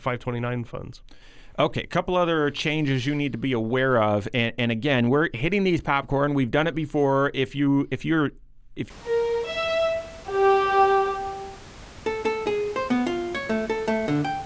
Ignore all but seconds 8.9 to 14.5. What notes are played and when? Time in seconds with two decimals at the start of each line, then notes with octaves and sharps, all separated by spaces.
9.05 A#4
9.47 E5
10.29 G4
12.06 A4
12.25 A4
12.47 G#4
12.76 C5
12.90 B3
13.06 F4
13.35 C#5
13.49 A3
13.70 A4
13.88 A3
14.08 D3
14.25 G5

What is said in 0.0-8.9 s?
529 funds. Okay, a couple other changes you need to be aware of, and, and again, we're hitting these popcorn. We've done it before. If you if you're if